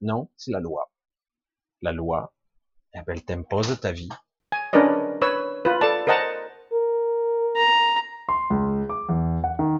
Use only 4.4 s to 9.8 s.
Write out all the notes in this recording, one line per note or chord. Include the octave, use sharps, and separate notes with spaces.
G#5
C#4 D4 A#4 B4 D5 D#5
B4 C#5 E6
F4 B4
A4 D5 A5
A#4 C5 D#5 F#5 A5 A#5
A#4
A#5
C6
C#2
D6
E2
F#5
D#3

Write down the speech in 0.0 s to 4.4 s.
Non, c'est la loi. La loi, eh ben, elle t'impose ta vie.